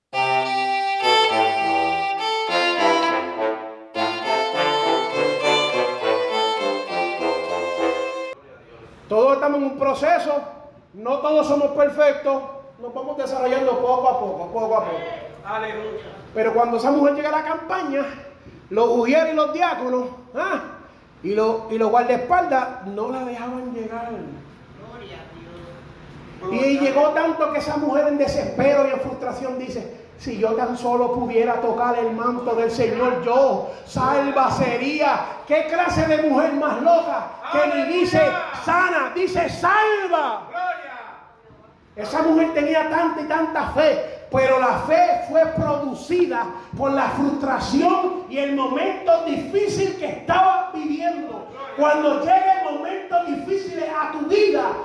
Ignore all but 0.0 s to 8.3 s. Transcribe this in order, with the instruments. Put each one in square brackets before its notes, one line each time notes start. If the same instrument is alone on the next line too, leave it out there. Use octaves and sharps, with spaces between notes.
[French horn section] C3 [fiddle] G4
[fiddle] G4
[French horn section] B2 [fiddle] A4
[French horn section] A2 [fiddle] G4
[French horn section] E2
[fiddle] A4
[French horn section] F2 [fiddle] F4
[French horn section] G2 [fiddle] E4
[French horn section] F2
A2
[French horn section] A2 [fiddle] F4
[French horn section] C3 [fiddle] A4
[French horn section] D3 F3 [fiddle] A4
[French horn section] C3 E3
[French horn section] B2 D3 [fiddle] C5
[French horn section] B2 D3 [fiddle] D5
[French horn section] B2 [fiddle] C5
[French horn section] A2 [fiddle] B4
[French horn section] A2 [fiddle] A4
[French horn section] G2 [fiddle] C5
[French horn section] F2 [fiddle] G4
[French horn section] E2 [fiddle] C5
[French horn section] F2 [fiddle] C5
[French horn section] E2